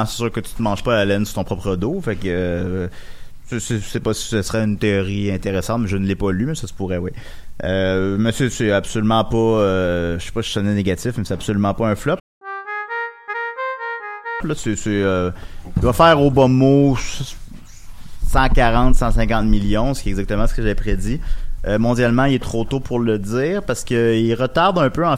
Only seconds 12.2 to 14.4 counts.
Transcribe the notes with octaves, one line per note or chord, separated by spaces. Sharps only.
G4
G#4
A#4
G#4
A#4
C5
A#4
G#4
A#4